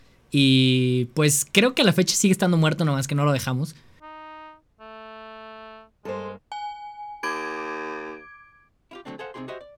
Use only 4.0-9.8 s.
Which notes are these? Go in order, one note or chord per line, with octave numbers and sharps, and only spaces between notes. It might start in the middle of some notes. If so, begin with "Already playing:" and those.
D#4
A3
G2 G#3 A#3 A4 C5
G#5
D#2 D6 G#6 D7
E4 F4 G4
D3 E3 F#3 A3 C4 D4
G#4 A4 C5 F5 F#5
C3 C4 D#4 G4 G#4 C6
F#4 G4 C5 D#5 E5
D5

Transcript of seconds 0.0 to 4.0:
Y pues creo que a la fecha sigue estando muerto, nomás que no lo dejamos.